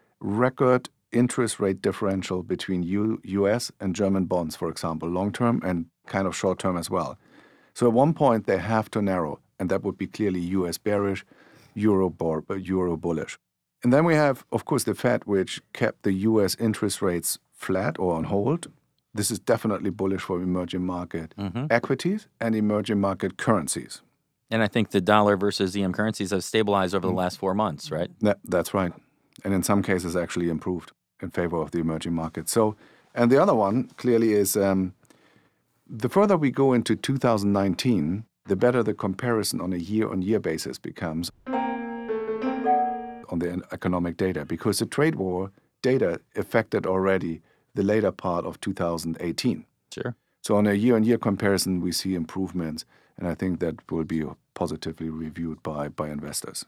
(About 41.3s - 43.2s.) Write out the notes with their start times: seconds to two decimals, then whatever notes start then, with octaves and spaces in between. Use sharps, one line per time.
41.46 C4
41.53 A#3 C5 G5 A#5
42.08 A3
42.27 A3
42.42 C4
42.46 A#3
42.64 A4 D5 F#5